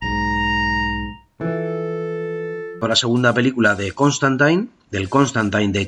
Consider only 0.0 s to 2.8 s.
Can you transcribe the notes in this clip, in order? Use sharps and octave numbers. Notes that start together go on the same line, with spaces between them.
B1 G#2 A#5
E3 F3 A4